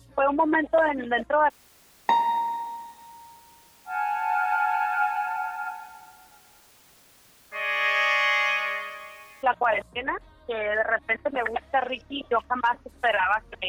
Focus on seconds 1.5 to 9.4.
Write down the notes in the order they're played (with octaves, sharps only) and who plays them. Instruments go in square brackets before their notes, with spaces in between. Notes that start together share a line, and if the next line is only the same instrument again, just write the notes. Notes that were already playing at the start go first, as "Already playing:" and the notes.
[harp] A#5
[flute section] F#5 G#5 A5 F6
[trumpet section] G#3 G#4 D5 D#5 C#6